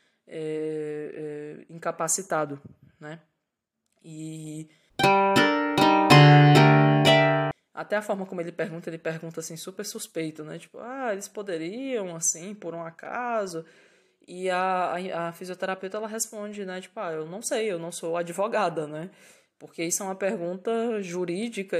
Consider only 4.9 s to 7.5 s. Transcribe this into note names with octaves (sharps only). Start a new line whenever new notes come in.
G3 G5
D4 A4 A#4
G3 D#4
D3 F#4 G#4 C6
A3 G4 A#4
A#4 D5 E5 G5